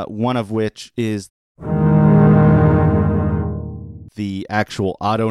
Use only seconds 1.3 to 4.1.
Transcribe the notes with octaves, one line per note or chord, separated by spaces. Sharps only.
E2 G2 A#2 D#3 G#3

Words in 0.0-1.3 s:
one of which is